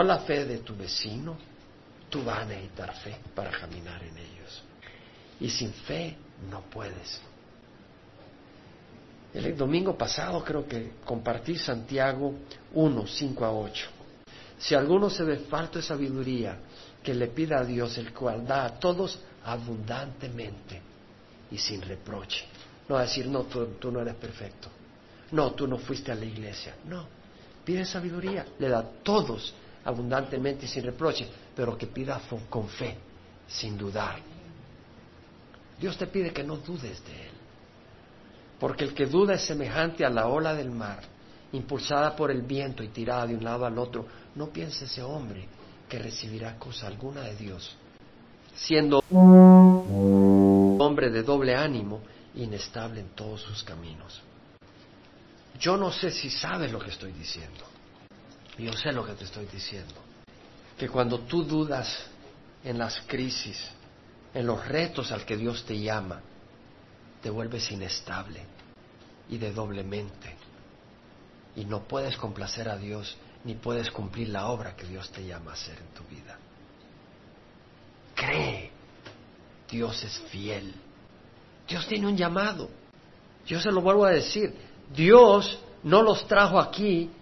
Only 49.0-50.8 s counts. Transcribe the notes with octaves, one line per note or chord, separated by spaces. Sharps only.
F#3
G2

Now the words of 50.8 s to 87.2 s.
hombre de doble ánimo, inestable en todos sus caminos. Yo no sé si sabes lo que estoy diciendo. Yo sé lo que te estoy diciendo. Que cuando tú dudas en las crisis, en los retos al que Dios te llama, te vuelves inestable y de doble mente. Y no puedes complacer a Dios ni puedes cumplir la obra que Dios te llama a hacer en tu vida. Cree. Dios es fiel. Dios tiene un llamado. Yo se lo vuelvo a decir. Dios no los trajo aquí